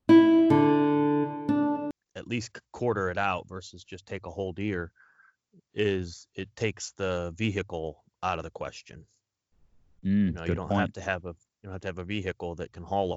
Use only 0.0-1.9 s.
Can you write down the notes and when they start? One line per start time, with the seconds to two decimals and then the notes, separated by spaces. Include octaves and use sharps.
0.09 E4
0.50 D3
1.49 D4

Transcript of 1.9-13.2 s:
at least quarter it out versus just take a whole deer, is it takes the vehicle out of the question. Mm, You know, you don't point. have to have a you don't have to have a vehicle that can haul a